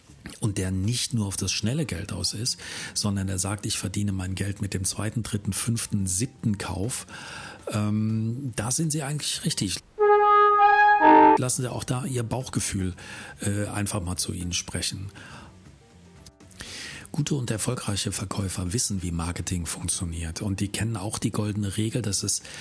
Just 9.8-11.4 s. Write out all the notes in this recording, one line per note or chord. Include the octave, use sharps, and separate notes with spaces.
G#4
G#5
D#4 G4 A4 A5 A#5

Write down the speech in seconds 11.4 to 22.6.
Lassen Sie auch da Ihr Bauchgefühl äh, einfach mal zu Ihnen sprechen. Gute und erfolgreiche Verkäufer wissen, wie Marketing funktioniert. Und die kennen auch die goldene Regel, dass es